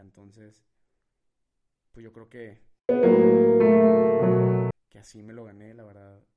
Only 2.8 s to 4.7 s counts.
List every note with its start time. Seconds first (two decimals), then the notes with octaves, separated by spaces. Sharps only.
2.89 B3
3.03 A2 F#3 A#3
3.60 A3
4.19 B2 F#3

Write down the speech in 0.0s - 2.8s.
Entonces, pues yo creo que,